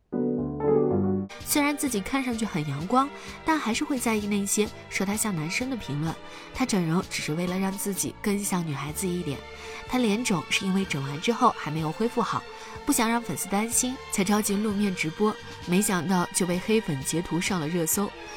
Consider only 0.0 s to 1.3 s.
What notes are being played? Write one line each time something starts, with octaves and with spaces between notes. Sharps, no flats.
D3 F#3 B3
D2
A4
D3 F#3 B3 G#4
G4
F#4
G2 F4
F#4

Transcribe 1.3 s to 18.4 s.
虽然自己看上去很阳光，但还是会在意那些说他像男生的评论。他整容只是为了让自己更像女孩子一点。他脸肿是因为整完之后还没有恢复好，不想让粉丝担心，才着急露面直播。没想到就被黑粉截图上了热搜。